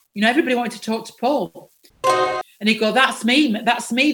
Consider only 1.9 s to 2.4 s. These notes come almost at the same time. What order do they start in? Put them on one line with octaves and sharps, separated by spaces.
C5 F#4 D#4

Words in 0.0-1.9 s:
You know, everybody wanted to talk to Paul,